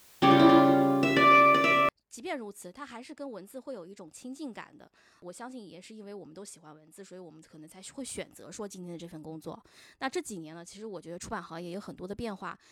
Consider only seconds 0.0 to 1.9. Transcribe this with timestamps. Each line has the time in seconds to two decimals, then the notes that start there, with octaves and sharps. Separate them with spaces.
0.22 C#3 G3 C#4 G4
0.31 F4
0.39 E4
0.49 F4
1.03 E5
1.16 D5
1.54 D5
1.64 E5